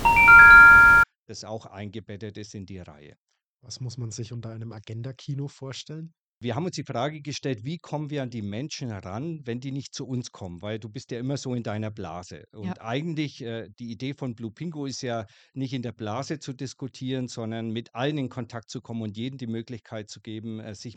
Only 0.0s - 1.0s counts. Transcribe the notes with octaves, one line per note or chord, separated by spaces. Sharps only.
A#5
D7
F6
G#6
F6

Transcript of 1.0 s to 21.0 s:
das auch eingebettet ist in die Reihe. Was muss man sich unter einem Agenda-Kino vorstellen? wir haben uns die Frage gestellt, wie kommen wir an die Menschen heran, wenn die nicht zu uns kommen? Weil du bist ja immer so in deiner Blase. Und Ja. eigentlich, äh, die Idee von Blue Pingo ist ja nicht in der Blase zu diskutieren, sondern mit allen in Kontakt zu kommen und jedem die Möglichkeit zu geben, äh, sich